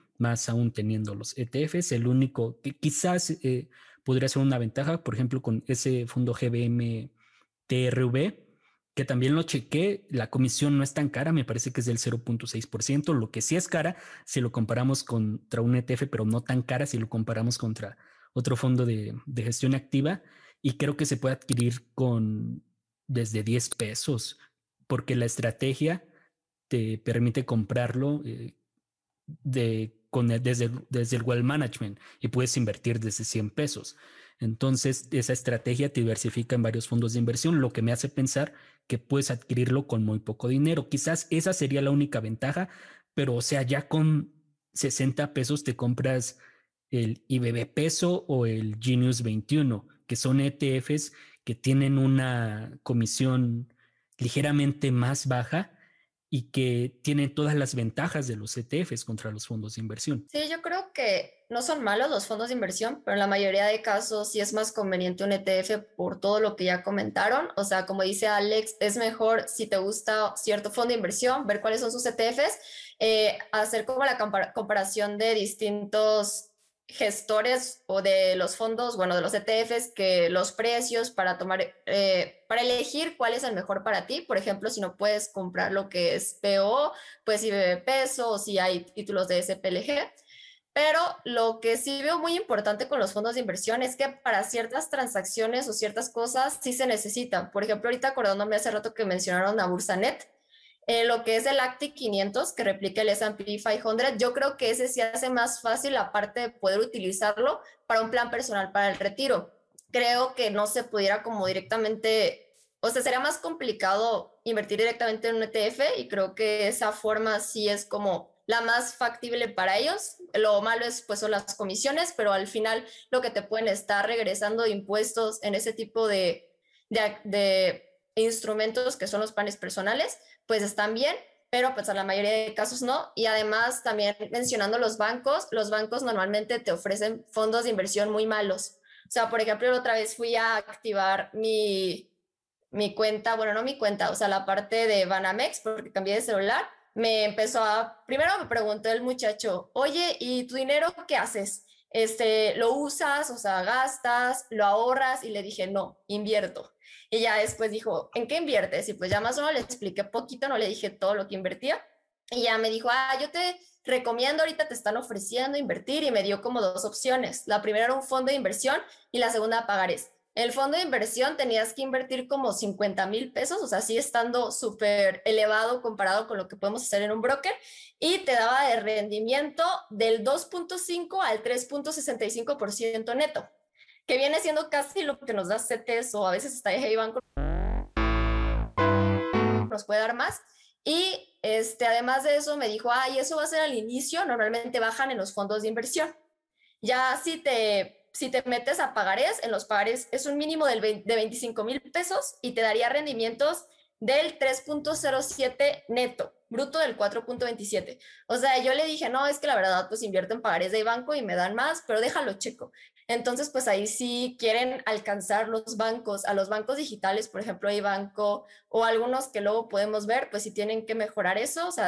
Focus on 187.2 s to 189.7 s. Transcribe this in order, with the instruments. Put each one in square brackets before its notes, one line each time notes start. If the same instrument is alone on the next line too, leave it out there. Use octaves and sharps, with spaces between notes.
[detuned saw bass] F#1
[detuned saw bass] A1 [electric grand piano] A2
[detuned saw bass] G2 [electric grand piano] E4 B4 C6
[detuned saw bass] G#2 [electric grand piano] A3 B3 F#4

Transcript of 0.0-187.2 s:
más aún teniendo los ETFs. El único que quizás eh, podría ser una ventaja, por ejemplo, con ese fondo GBM TRV, que también lo chequé, la comisión no es tan cara, me parece que es del 0.6%, lo que sí es cara si lo comparamos contra un ETF, pero no tan cara si lo comparamos contra otro fondo de, gestión activa y creo que se puede adquirir con desde 10 pesos porque la estrategia te permite comprarlo eh, de, con desde, desde el Wealth Management y puedes invertir desde 100 pesos. Entonces, esa estrategia te diversifica en varios fondos de inversión, lo que me hace pensar que puedes adquirirlo con muy poco dinero. Quizás esa sería la única ventaja, pero o sea, ya con 60 pesos te compras el IBB Peso o el Genius 21, que son ETFs que tienen una comisión ligeramente más baja y que tienen todas las ventajas de los ETFs contra los fondos de inversión. Sí, yo creo que no son malos los fondos de inversión, pero en la mayoría de casos sí es más conveniente un ETF por todo lo que ya comentaron. O sea, como dice Alex, es mejor si te gusta cierto fondo de inversión, ver cuáles son sus ETFs, eh, hacer como la comparación de distintos gestores o de los fondos, bueno, de los ETFs, que los precios para tomar, eh, para elegir cuál es el mejor para ti. Por ejemplo, si no puedes comprar lo que es PO, pues si bebe peso o si hay títulos de SPLG. Pero lo que sí veo muy importante con los fondos de inversión es que para ciertas transacciones o ciertas cosas sí se necesitan. Por ejemplo, ahorita acordándome hace rato que mencionaron a Bursanet, eh, lo que es el Acti 500, que replica el S&P 500, yo creo que ese sí hace más fácil la parte de poder utilizarlo para un plan personal para el retiro. Creo que no se pudiera como directamente, o sea, sería más complicado invertir directamente en un ETF y creo que esa forma sí es como la más factible para ellos. Lo malo es pues son las comisiones, pero al final lo que te pueden estar regresando de impuestos en ese tipo de, de, de instrumentos que son los planes personales, pues están bien, pero pues a la mayoría de casos no. Y además también mencionando los bancos, los bancos normalmente te ofrecen fondos de inversión muy malos. O sea, por ejemplo, otra vez fui a activar mi, mi cuenta, bueno, no mi cuenta, o sea, la parte de Banamex, porque cambié de celular. Me empezó a, primero me preguntó el muchacho, oye, ¿y tu dinero qué haces? Este, ¿Lo usas, o sea, gastas, lo ahorras? Y le dije, no, invierto. Y ya después dijo, ¿en qué inviertes? Y pues ya más o menos le expliqué poquito, no le dije todo lo que invertía. Y ya me dijo, ah, yo te recomiendo, ahorita te están ofreciendo invertir y me dio como dos opciones. La primera era un fondo de inversión y la segunda pagares. El fondo de inversión tenías que invertir como 50 mil pesos, o sea, sí estando súper elevado comparado con lo que podemos hacer en un broker, y te daba de rendimiento del 2.5 al 3.65% neto que viene siendo casi lo que nos da CETES o a veces hasta Hey Banco